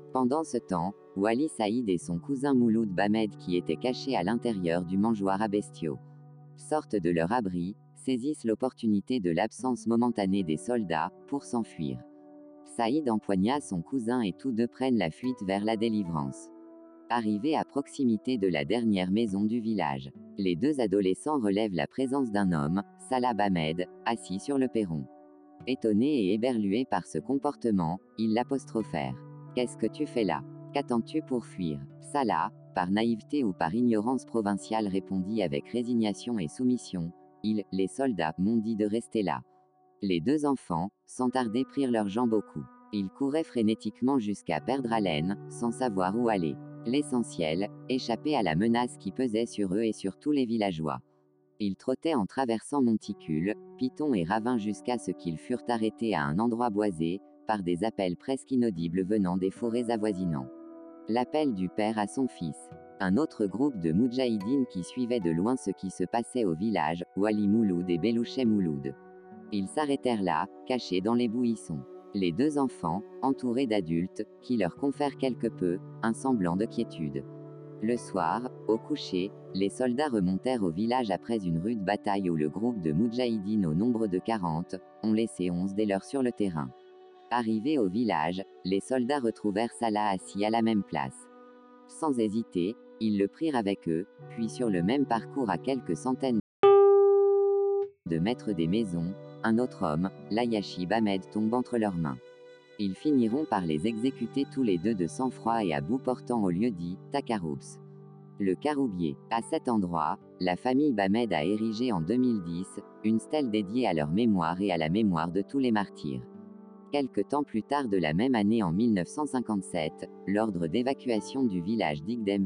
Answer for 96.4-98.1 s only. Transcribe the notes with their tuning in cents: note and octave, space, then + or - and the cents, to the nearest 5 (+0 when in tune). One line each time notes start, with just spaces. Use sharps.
G4 +30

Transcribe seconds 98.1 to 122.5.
de mètres des maisons, un autre homme, Layashi Bamed tombe entre leurs mains. Ils finiront par les exécuter tous les deux de sang-froid et à bout portant au lieu dit, Takaroups. Le Caroubier. À cet endroit, la famille Bamed a érigé en 2010, une stèle dédiée à leur mémoire et à la mémoire de tous les martyrs. Quelque temps plus tard de la même année en 1957, l'ordre d'évacuation du village d'Igdem